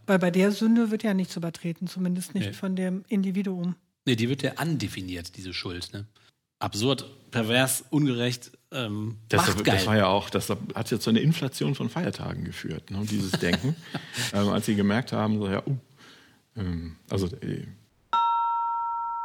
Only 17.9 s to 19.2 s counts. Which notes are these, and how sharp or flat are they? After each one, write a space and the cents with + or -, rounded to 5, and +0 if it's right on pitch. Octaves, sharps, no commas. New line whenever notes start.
A#5 +0 E6 +30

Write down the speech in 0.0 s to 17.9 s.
Weil bei der Sünde wird ja nichts übertreten, zumindest nicht Nee. von dem Individuum. Nee, die wird ja andefiniert, diese Schuld. Ne? Absurd, pervers, ungerecht, ähm, Das, das war ja auch, das hat jetzt zu einer Inflation von Feiertagen geführt, ne, dieses Denken. ähm, als sie gemerkt haben, so, ja, uh, ähm, also die,